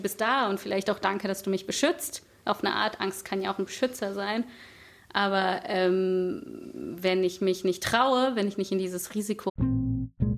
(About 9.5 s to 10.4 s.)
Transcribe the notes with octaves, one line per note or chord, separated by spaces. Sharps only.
A1 G2 A#2 C4
F#1 C2 A#2 G#3